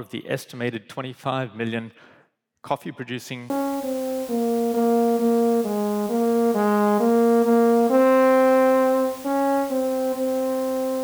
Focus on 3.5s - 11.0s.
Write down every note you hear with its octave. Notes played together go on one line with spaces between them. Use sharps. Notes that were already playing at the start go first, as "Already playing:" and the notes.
Already playing: C#4
C4
A#3
A#3
A#3
G#3
A#3
G#3
A#3
A#3
C4
C#4
C4
C4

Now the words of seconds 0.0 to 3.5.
of the estimated 25 million coffee producing